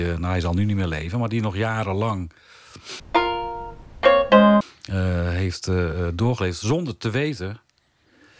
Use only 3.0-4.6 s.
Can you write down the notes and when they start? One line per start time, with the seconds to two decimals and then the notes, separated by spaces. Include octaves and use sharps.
3.14 F4 A#4
4.03 A#3 C4 C#5
4.32 G#3 C#4 C5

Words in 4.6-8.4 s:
heeft eh, doorgeleefd zonder te weten